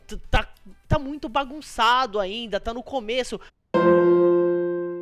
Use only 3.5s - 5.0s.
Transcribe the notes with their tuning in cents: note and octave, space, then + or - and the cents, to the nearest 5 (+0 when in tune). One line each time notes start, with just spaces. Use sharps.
F3 +0 C5 +0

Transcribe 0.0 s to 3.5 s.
t- Tá, tá muito bagunçado ainda, tá no começo.